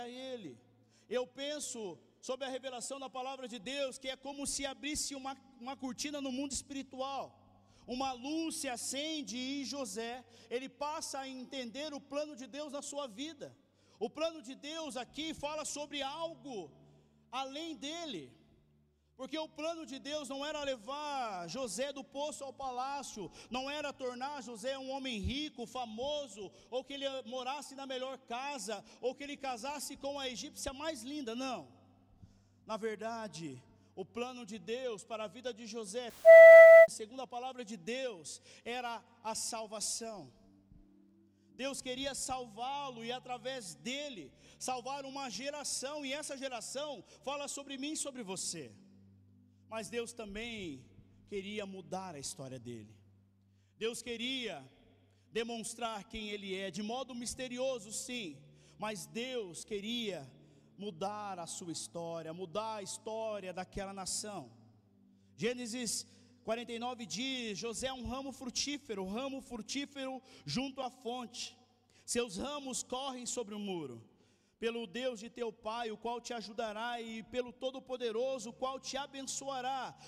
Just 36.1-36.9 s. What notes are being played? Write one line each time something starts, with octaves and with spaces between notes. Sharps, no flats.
E5